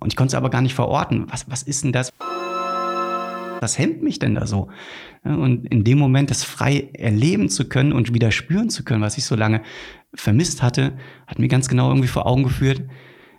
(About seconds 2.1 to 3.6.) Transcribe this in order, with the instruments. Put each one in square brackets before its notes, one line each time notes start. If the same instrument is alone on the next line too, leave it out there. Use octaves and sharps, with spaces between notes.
[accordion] F#3 A#3 F4 [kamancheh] E6